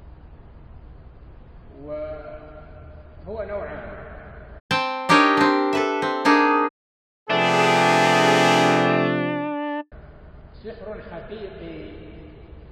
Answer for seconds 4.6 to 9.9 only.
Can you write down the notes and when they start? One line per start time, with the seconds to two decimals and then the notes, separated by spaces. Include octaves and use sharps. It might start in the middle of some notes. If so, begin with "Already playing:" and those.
4.71 C4 G5 A5
5.09 D4 D#4 G4 A#4 C#5 D#5
5.37 C4 D4
5.73 A4 B4 E5
6.02 C4
6.25 A#3 D4 D#4 G#4
7.30 C3 F3 A3 B3 D4 G4 G#4